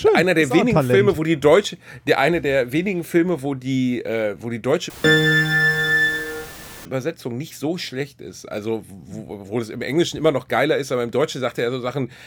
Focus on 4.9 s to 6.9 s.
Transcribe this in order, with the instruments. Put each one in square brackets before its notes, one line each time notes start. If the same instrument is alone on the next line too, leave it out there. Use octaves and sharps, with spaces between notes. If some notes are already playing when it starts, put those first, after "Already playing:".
[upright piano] D#3 [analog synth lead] A6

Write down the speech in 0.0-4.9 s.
einer der ein wenigen Talent. Filme, wo die deutsche, der eine der wenigen Filme, wo die, äh, wo die deutsche